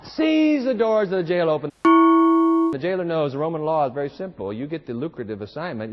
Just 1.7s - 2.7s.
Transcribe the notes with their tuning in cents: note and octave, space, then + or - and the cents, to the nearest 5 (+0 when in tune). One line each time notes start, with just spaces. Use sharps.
E4 +0 C#6 +0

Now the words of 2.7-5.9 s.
The jailer knows the Roman law is very simple. You get the lucrative assignment.